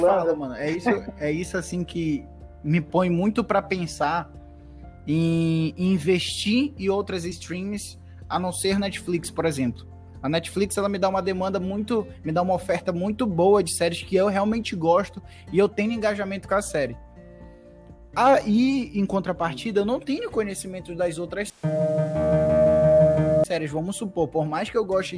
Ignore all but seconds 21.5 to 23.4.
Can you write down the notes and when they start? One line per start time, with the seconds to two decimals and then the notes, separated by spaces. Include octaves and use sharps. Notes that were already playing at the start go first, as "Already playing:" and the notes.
21.63 D#3
21.81 D#3
21.98 D#3
22.15 D#2
22.32 D#3
22.49 D#2
22.66 D#2
22.83 D#3
23.00 D#3
23.17 D#3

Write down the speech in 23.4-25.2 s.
séries. Vamos supor, por mais que eu goste